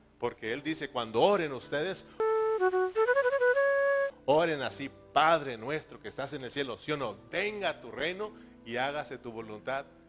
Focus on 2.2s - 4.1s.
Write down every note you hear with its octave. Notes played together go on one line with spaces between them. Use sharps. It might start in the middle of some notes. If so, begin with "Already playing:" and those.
Already playing: A4
F#4
F#4
A4
B4
C#5
B4
C#5
B4
C#5